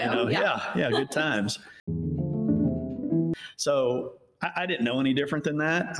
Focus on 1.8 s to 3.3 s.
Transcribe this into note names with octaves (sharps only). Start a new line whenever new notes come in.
E2
D3
F3
A3
E2 D4
D4
C3
G3
B3
D4
E3 E4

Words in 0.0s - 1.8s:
You know, yeah. yeah, yeah, good times.